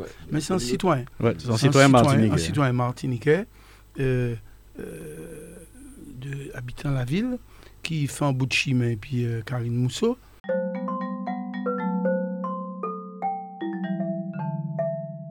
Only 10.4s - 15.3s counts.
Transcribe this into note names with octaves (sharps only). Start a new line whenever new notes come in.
G3
F#3 A3 C5
G3 B3
C6
G3 B3
G3 B3 F#5
G3 B3
B4
F#3 A3
C5
C6
A4
G5
G3 E4
F#3
E3 G3
E5
D3
E3 A5
E5